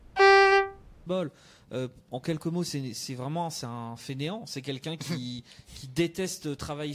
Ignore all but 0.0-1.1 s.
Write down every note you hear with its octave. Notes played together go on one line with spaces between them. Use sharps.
G4